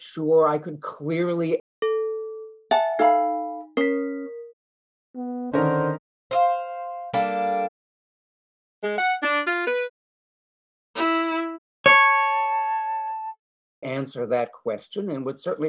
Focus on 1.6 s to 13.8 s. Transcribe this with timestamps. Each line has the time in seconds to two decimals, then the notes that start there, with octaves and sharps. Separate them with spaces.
1.82 A4
2.71 E5 F#5 G#5 A5
2.99 D#4 A4 F5 B5
3.77 C#4 A#4 B6
5.16 B3
5.54 D3 D#3 C#4 D#4 A#4 C5
6.31 C5 D#5 F5
7.14 G3 A#3 D4 A4
8.82 G#3
8.97 F#5
9.22 D4
9.46 F4
9.66 B4
10.96 E4
11.86 C#5 A5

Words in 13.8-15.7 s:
answer that question and would certainly